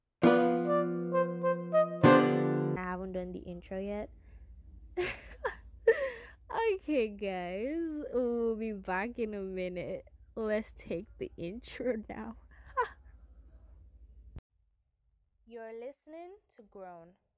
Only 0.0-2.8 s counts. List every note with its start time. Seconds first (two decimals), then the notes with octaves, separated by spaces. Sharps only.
0.23 F3 B3 F4 B4 D5
0.67 D5
1.13 C5
1.43 C5
1.73 D#5
2.04 D3 F3 B3 D4 G4 C5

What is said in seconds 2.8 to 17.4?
i haven't done the intro yet. Okay guys. We'll be back in a minute. Let's take the intro now. You're listening to grown